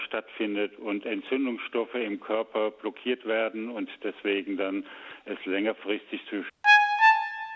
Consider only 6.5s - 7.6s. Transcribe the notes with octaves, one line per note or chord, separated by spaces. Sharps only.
G#5
A5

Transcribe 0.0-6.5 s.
stattfindet und Entzündungsstoffe im Körper blockiert werden und deswegen dann es längerfristig zu